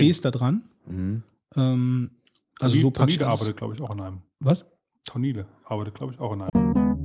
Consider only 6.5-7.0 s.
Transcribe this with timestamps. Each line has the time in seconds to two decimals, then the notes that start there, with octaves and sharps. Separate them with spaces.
6.55 D#2 C#3 F#3 A#3
6.75 G#3 B3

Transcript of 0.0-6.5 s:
stehst da dran. Ähm, also so praktisch. Tonile arbeitet, glaube ich, auch an einem. Was? Tonile arbeitet, glaube ich, auch an einem.